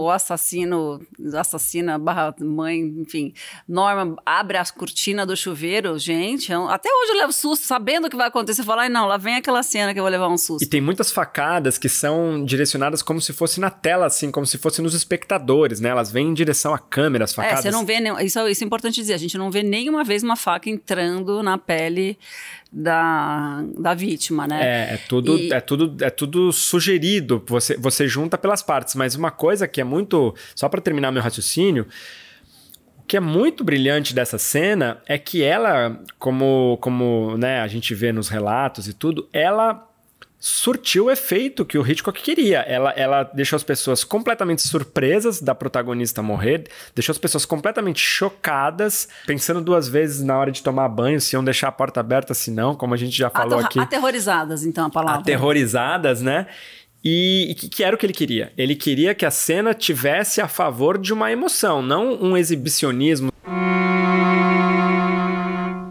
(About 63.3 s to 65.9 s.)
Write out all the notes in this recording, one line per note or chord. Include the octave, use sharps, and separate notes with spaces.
F#3 F4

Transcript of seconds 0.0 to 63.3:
o assassino, assassina barra mãe, enfim. Norma abre as cortinas do chuveiro, gente. É até hoje eu levo susto, sabendo o que vai acontecer. Falar, ai não, lá vem aquela cena que eu vou levar um susto. E tem muitas facadas que são direcionadas como se fosse na tela, assim, como se fosse nos espectadores, né? Elas vêm em direção à câmera, as facadas. É, você não vê, isso, isso é importante dizer, a gente não vê nenhuma vez uma faca entrando na pele da, da vítima, né? É, é tudo, e... é tudo, é tudo sugerido você, você junta pelas partes, mas uma coisa que é muito. Só para terminar meu raciocínio. O que é muito brilhante dessa cena é que ela, como, como né, a gente vê nos relatos e tudo, ela surtiu o efeito que o Hitchcock queria. Ela, ela deixou as pessoas completamente surpresas da protagonista morrer, deixou as pessoas completamente chocadas, pensando duas vezes na hora de tomar banho, se iam deixar a porta aberta, se não, como a gente já falou Aterro- aqui. Aterrorizadas, então, a palavra. Aterrorizadas, né? E, e que, que era o que ele queria? Ele queria que a cena tivesse a favor de uma emoção, não um exibicionismo